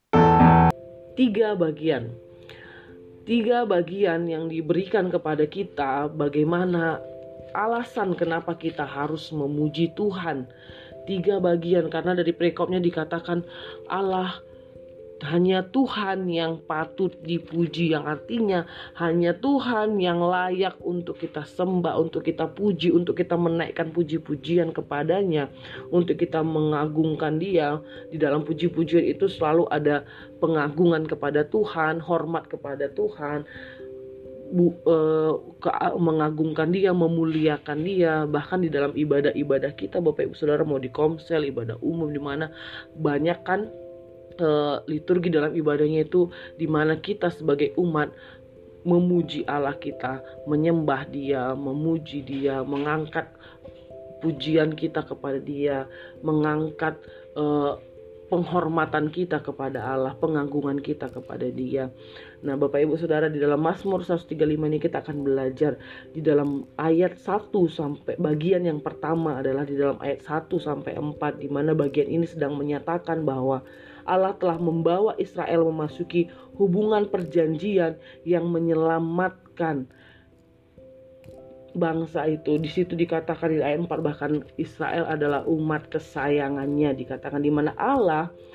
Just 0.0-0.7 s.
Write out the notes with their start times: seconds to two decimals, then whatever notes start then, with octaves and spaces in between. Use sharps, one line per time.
0.13 E2 A4
0.40 E2